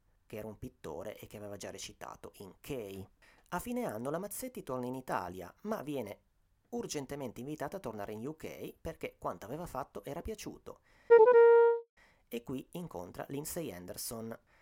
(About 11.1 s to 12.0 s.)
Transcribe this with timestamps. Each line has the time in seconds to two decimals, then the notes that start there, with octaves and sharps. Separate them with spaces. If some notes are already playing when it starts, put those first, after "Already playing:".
11.11 A#4
11.18 A4
11.26 B4
11.34 A#4